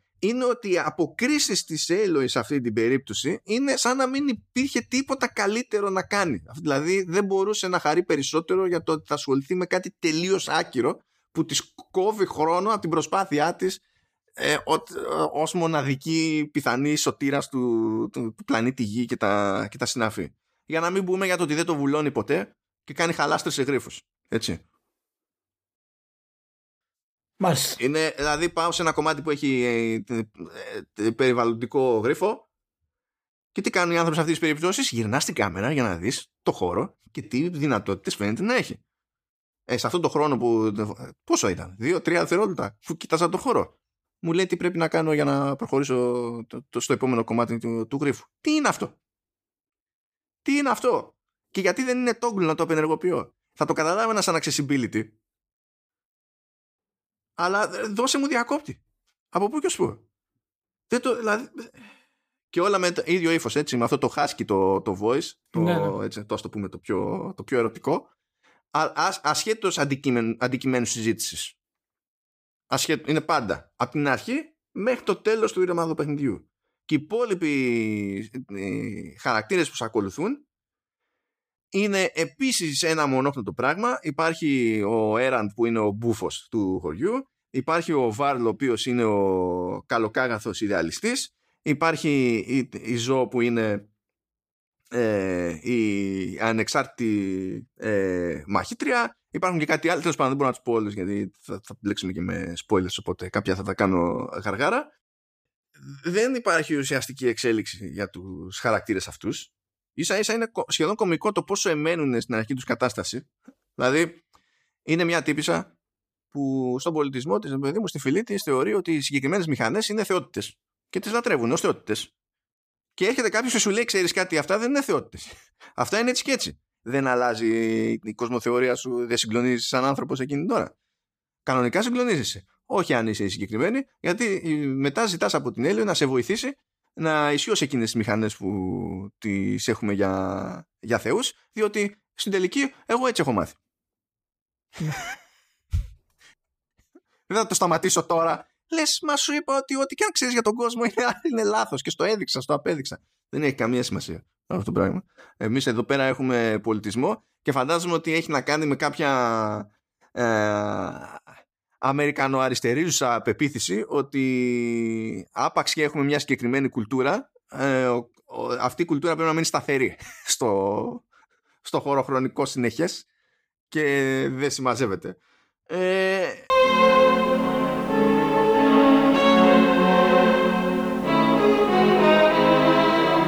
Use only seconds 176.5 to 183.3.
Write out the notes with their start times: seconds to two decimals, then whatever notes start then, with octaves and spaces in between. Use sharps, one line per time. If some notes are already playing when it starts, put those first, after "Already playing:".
Already playing: C5
176.61 F#3 A3 C4
177.25 D#3 F#3 A3 C4
177.88 D#3 G#3 C#4 A4
178.51 D#3 A3 C#4
179.14 F#3 A3 C#4 C#5
179.46 C5
179.78 F#3 A3 C4
180.41 F#3 A3 C4
181.05 D#3 A3 C#4 E4
181.37 G#4
181.68 E3 G#3 C4 F#4
182.00 D#4
182.32 D#3 G#3 C4 E4
182.95 D#3 F#3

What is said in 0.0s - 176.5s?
είναι ότι οι αποκρίσεις της Aloy σε αυτή την περίπτωση είναι σαν να μην υπήρχε τίποτα καλύτερο να κάνει. Δηλαδή δεν μπορούσε να χαρεί περισσότερο για το ότι θα ασχοληθεί με κάτι τελείως άκυρο που της κόβει χρόνο από την προσπάθειά της ε, ως μοναδική πιθανή σωτήρας του, του, του, πλανήτη Γη και τα, και τα συναφή. Για να μην πούμε για το ότι δεν το βουλώνει ποτέ και κάνει χαλάστρες σε γρίφους. Έτσι. Είναι, δηλαδή πάω σε ένα κομμάτι που έχει ε, ε, ε, περιβαλλοντικό γρίφο και τι κάνουν οι άνθρωποι σε αυτές τις περιπτώσεις; Γυρνάς στην κάμερα για να δεις το χώρο και τι δυνατότητες φαίνεται να έχει. Ε, σε αυτόν τον χρόνο που πόσο ήταν, δύο-τρία δευτερόλεπτα που κοίταζα το χώρο. Μου λέει τι πρέπει να κάνω για να προχωρήσω το, το, στο επόμενο κομμάτι του, του γρίφου τι είναι αυτό; Τι είναι αυτό; Και γιατί δεν είναι toggle να το απενεργοποιώ; Θα το καταλάβαινα σαν accessibility αλλά δώσε μου διακόπτη. Από πού και ως πού. Δεν το, δηλαδή, και όλα με το ίδιο ύφος, έτσι, με αυτό το husky το, το voice, το, ναι, ναι. Έτσι, το, το πούμε το πιο, το πιο ερωτικό, ασχέτως αντικειμένου συζήτησης. Είναι πάντα από την αρχή μέχρι το τέλος του ήρεμαδου παιχνιδιού. Και οι υπόλοιποι ε, χαρακτήρες που σε ακολουθούν είναι επίσης ένα μονόχνοτο πράγμα. Υπάρχει ο Έραντ που είναι ο μπούφος του χωριού. Υπάρχει ο Βάρλ ο οποίος είναι ο καλοκάγαθος ιδεαλιστής. Υπάρχει η, η Ζω που είναι ε, η ανεξάρτητη ε, μαχήτρια. Υπάρχουν και κάτι άλλο, τέλος πάντων δεν μπορώ να τους πω όλου γιατί θα, θα μπλέξουμε και με spoilers, οπότε κάποια θα τα κάνω γαργάρα. Δεν υπάρχει ουσιαστική εξέλιξη για τους χαρακτήρες αυτούς ίσα ίσα είναι σχεδόν κομικό το πόσο εμένουν στην αρχή τους κατάσταση. Δηλαδή, είναι μια τύπησα που στον πολιτισμό της, παιδί μου, στη φυλή της, θεωρεί ότι οι συγκεκριμένες μηχανές είναι θεότητες. Και τις λατρεύουν ως θεότητες. Και έρχεται κάποιος και σου λέει: Ξέρεις κάτι, αυτά δεν είναι θεότητες. Αυτά είναι έτσι και έτσι. Δεν αλλάζει η κοσμοθεωρία σου, δεν συγκλονίζεις σαν άνθρωπος εκείνη τώρα. Κανονικά συγκλονίζεσαι. Όχι αν είσαι συγκεκριμένη, γιατί μετά ζητάς από την Έλληνα να σε βοηθήσει να ισχύω εκείνες τις μηχανές που τις έχουμε για, για θεούς διότι στην τελική εγώ έτσι έχω μάθει. Δεν θα το σταματήσω τώρα. Λες μα σου είπα ότι ό,τι και αν ξέρεις για τον κόσμο είναι, είναι λάθος και στο έδειξα, στο απέδειξα. Δεν έχει καμία σημασία αυτό το πράγμα. Εμείς εδώ πέρα έχουμε πολιτισμό και φαντάζομαι ότι έχει να κάνει με κάποια ε, αμερικανοαριστερίζουσα πεποίθηση ότι άπαξ και έχουμε μια συγκεκριμένη κουλτούρα ε, αυτή η κουλτούρα πρέπει να μείνει σταθερή στο, στο χώρο χρονικό συνεχές και δεν συμμαζεύεται. Ε,